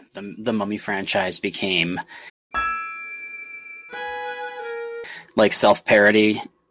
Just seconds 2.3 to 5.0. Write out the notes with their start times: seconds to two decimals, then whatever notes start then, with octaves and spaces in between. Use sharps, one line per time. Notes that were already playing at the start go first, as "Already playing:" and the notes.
2.54 E6 G#6 D7
3.91 B4 G#5
4.62 A#4